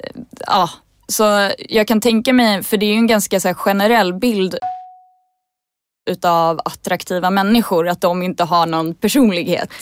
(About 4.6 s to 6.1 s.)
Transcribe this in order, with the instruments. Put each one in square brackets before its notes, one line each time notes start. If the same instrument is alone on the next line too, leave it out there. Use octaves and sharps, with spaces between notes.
[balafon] F#5